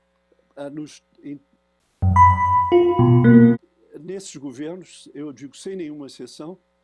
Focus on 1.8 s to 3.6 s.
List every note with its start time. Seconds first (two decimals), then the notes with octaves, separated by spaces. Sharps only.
2.02 F#2
2.16 B5
2.72 F4
2.99 B2
3.24 A#3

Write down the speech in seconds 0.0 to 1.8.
uh, nos, em,